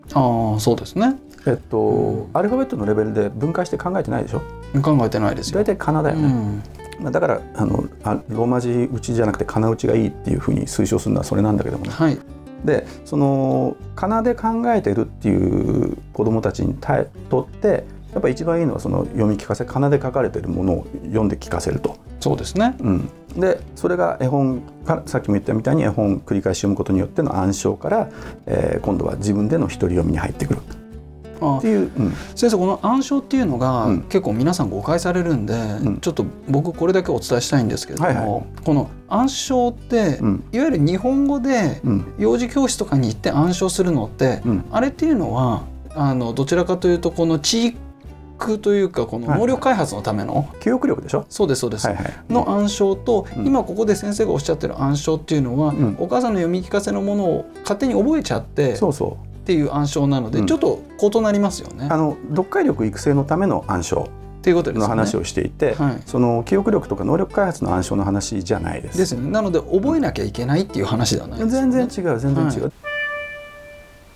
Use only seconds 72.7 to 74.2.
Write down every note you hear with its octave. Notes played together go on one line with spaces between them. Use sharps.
D5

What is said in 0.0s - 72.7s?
ああそうですね。えっと、アルファベットのレベルで分解して考えてないでしょ？考えてないですよ。大体仮名だよね。うんまあだからあのあローマ字打ちじゃなくて仮名打ちがいいっていうふうに推奨するのはそれなんだけどもね。はいでその仮名で考えてるっていう子どもたちに対とってやっぱ一番いいのはその読み聞かせ仮名で書かれてるものを読んで聞かせると。そうですね。うん、でそれが絵本からさっきも言ったみたいに絵本繰り返し読むことによっての暗唱から、えー今度は自分での一人読みに入ってくる。あっていう、うん。先生この暗唱っていうのが、うん。結構皆さん誤解されるんで、ん。ちょっと僕これだけお伝えしたいんですけれども、はいはこの暗唱って、うん。いわゆる日本語でうん。幼児教室とかに行って暗唱するのって、うん。あれっていうのはあのどちらかというとこの知育というかこのはい。能力開発のための、記憶力でしょ、そうですそうです、はいはい、の暗唱と、うん。今ここで先生がおっしゃってる暗唱っていうのは、うん。お母さんの読み聞かせのものを勝手に覚えちゃってっそうそう。ていう暗唱なので、うん。ちょっと異なりますよね。あの読解力育成のための暗唱っていうことですね。の話をしていて、はい。その記憶力とか能力開発の暗唱の話じゃないです。ですよね。なので覚えなきゃいけないっていう話ではないですよ全ね然違う全然違う、はい。